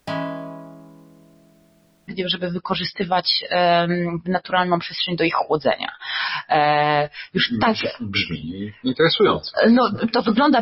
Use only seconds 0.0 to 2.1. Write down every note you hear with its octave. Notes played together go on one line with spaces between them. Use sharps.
E3 G#3 C#4 B4 G#5